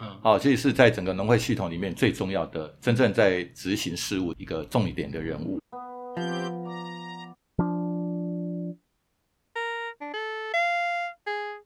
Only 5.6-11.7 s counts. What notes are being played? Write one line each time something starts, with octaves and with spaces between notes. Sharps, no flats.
B3
F3 C4 G4 G6
D5 A#5
F3 D4
A#4
D4
A4
F5
G#4